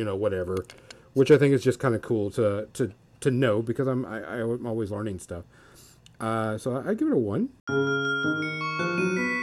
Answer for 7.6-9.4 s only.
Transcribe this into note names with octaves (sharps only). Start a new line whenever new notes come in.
C#3 F6
F6
F6
D#3 F6
C#7
C#6
F3 F#6
F#3 D#7
B3 B6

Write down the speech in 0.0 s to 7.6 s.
know, whatever, which I think is just kind of cool to to to know because I'm I, I'm always learning stuff. Uh, so I, I give it a one.